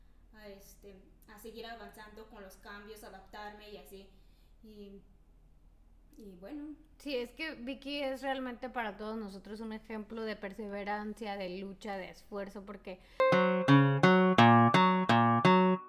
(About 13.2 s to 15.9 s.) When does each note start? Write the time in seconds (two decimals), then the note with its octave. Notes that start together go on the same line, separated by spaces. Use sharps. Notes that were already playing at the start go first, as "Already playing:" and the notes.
Already playing: C5
13.32 F#3
13.68 C#3
14.03 F#3
14.38 A#2
14.74 F#3
15.09 A#2
15.45 F#3